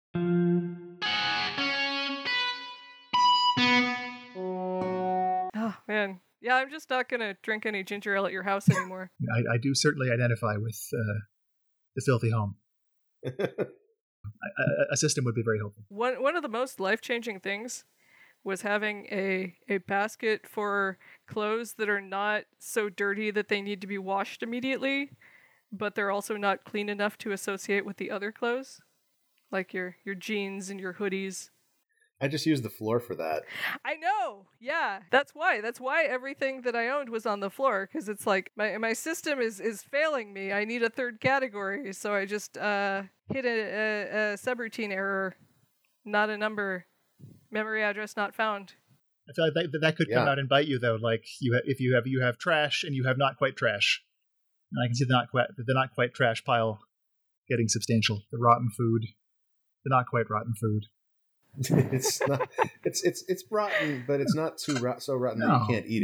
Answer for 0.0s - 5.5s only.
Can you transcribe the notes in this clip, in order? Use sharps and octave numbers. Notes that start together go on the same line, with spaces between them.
F3
G#4 F#5
C#4
B4
B5
B3
F#3
F#4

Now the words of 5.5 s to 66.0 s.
Oh man, yeah, I'm just not gonna drink any ginger ale at your house anymore. I, I do certainly identify with uh, the filthy home. A, a- a system would be very helpful. One one of the most life changing things was having a a basket for clothes that are not so dirty that they need to be washed immediately, but they're also not clean enough to associate with the other clothes, like your your jeans and your hoodies. I just used the floor for that. I know. Yeah. That's why. That's why everything that I owned was on the floor cuz it's like my my system is is failing me. I need a third category, so I just uh hit a, a, a subroutine error, not a number, memory address not found. I feel like that, that, that could come out and bite you though. Like you, ha- if you have you have trash and you have not quite trash, and I can see the not quite the not quite trash pile getting substantial. The rotten food, the not quite rotten food. it's not. It's it's it's rotten, but it's not too rot, so rotten that you can't eat